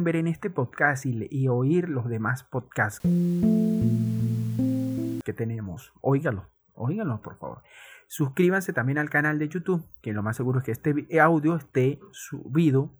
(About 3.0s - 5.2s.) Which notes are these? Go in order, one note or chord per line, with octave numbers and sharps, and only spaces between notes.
F3
A3
A#2
A#2
C4
E4